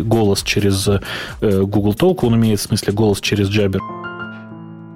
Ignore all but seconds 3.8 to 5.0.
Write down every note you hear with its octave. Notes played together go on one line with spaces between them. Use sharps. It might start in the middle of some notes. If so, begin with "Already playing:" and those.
Already playing: A2 C6
F3
F6
A2 F6
E3